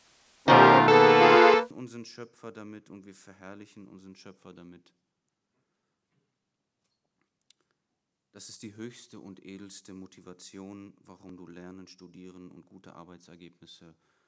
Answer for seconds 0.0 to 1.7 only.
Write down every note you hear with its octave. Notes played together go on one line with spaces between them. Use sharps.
B2 D#3 A3 C#4 F4 G4 A#4 C5
A#3 G#4 A4 B4
F4 G#4 F5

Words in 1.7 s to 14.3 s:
unseren Schöpfer damit und wir verherrlichen unseren Schöpfer damit. Das ist die höchste und edelste Motivation, warum du lernen, studieren und gute Arbeitsergebnisse